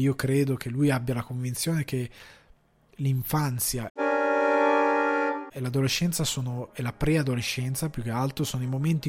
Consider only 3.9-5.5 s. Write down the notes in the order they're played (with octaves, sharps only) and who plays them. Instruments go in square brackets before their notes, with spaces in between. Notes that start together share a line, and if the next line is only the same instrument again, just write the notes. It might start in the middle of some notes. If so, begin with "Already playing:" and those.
[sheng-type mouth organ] C#4 D4 G4 A#4 D5 G#5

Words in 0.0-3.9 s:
io credo che lui abbia la convinzione che l'infanzia